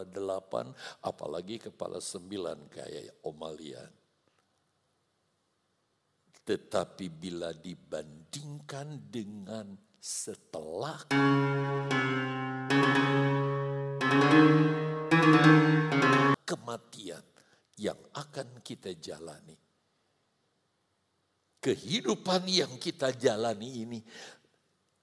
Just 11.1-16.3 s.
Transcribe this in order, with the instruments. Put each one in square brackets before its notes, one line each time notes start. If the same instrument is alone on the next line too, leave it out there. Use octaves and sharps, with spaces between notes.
[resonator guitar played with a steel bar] C#3
C3
C#3
C3
C#3
C3
C#3
D3
D#3
E3
D#3
D3
D#3
C#3
C3
C#3